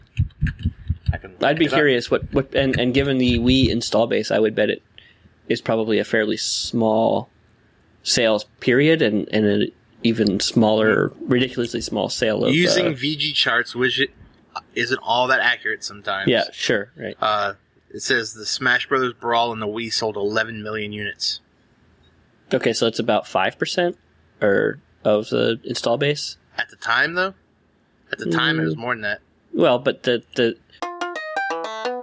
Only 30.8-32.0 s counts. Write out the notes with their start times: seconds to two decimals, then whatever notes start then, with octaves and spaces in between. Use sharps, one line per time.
30.82 F4
31.01 F4
31.16 D#5
31.36 G5
31.50 E3
31.64 A3
31.85 B3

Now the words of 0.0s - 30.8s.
I can. I'd be look it up. curious. What what? And, and given the Wii install base, I would bet it is probably a fairly small sales period, and and an even smaller, ridiculously small sale of Using uh, VGChartz widget isn't all that accurate sometimes. yeah, sure, right. Uh, it says the Smash Brothers Brawl and the Wii sold 11 million units. Okay, so it's about five percent or of the install base. At the time, though, at the time it Mm. was more than that. Well, but the the